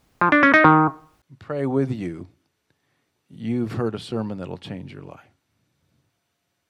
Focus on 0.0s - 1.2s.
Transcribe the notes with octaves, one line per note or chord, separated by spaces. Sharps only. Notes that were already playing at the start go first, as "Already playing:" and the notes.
F3
D4
C#4
D#4
D#3